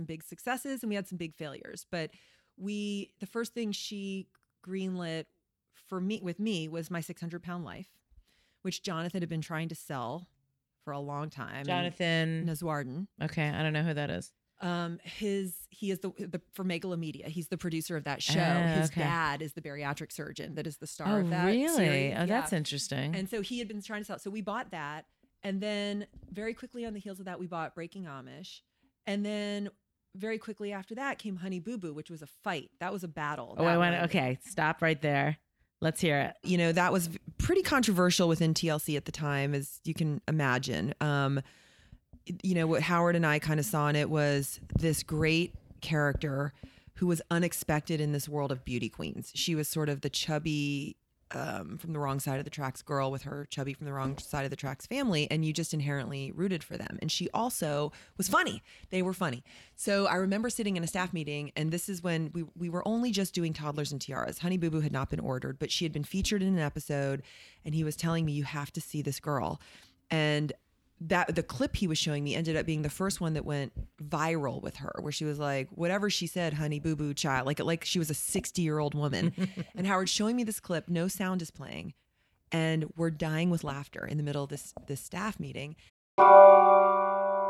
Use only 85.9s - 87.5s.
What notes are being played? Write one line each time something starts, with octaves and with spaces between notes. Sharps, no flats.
G3 F#4 F5 D6